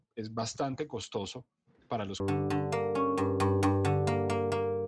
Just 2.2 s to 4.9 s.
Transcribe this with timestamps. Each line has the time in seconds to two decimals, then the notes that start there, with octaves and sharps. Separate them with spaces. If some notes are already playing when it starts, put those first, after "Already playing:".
Already playing: G2
2.28 D3
2.50 D3
2.72 A#3
2.95 C#4
3.18 G2
3.40 G2
3.63 G2
3.85 D3
4.07 A#3
4.30 A#3
4.52 A#3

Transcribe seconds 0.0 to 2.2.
es bastante costoso para los